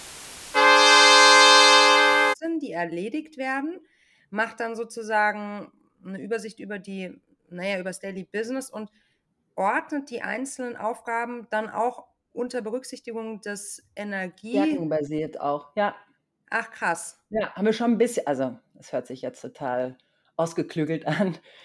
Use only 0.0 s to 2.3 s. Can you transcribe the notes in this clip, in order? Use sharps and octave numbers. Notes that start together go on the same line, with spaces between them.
D4 G#4 C5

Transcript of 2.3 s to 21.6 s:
sind, die erledigt werden, macht dann sozusagen eine Übersicht über die, naja, über das Daily Business und ordnet die einzelnen Aufgaben dann auch unter Berücksichtigung des Energie. Stärkenbasiert auch, ja. Ach krass. Ja, haben wir schon ein bisschen, also es hört sich jetzt total ausgeklügelt an.